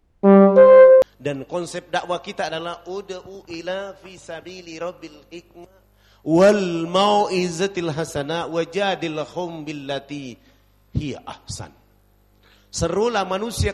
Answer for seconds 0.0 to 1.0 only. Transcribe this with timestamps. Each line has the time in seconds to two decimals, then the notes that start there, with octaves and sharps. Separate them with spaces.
0.24 G3
0.57 C5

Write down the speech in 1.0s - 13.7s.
dan konsep dakwah kita adalah ud'u ila fi sabili rabbil hikmah wal mau'izatil hasana wajadilhum billati hiya ahsan. Serulah manusia